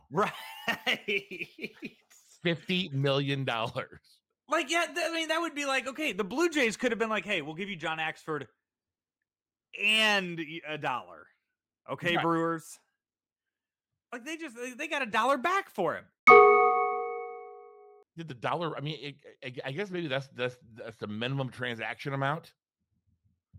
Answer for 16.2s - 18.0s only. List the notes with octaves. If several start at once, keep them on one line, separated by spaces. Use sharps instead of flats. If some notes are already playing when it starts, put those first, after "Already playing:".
G#4 A#4 F#5 C#6 D#6 C#7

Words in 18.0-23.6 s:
Did the dollar? I mean, it, I I guess maybe that's that's that's the minimum transaction amount.